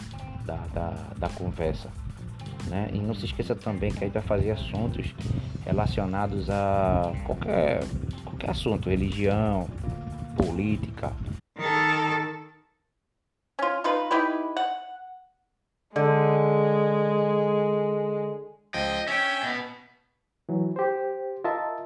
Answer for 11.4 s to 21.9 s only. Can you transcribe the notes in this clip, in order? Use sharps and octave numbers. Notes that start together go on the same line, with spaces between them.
D#3 A4
C#4 F4
D#4 F4 B4
D#4 E4 G4 B4
F#5
D3 G#3
C#2 F3 D#5 G5
C#4 E5 G5
B2 B3
E3 F#3
G4 C5
F4 A#4 D#5 E5 A5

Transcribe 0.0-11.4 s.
Da, da, da conversa. Né? E não se esqueça também que a gente vai fazer assuntos relacionados a qualquer, qualquer assunto, religião, política,